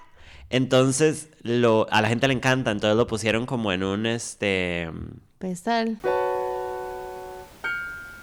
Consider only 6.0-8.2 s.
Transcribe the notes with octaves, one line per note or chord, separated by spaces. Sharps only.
F#4 B4 C#5 A5
F6 G6 C#7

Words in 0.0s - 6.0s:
Entonces, lo, a la gente le encanta. Entonces lo pusieron como en un. Este. Pues tal.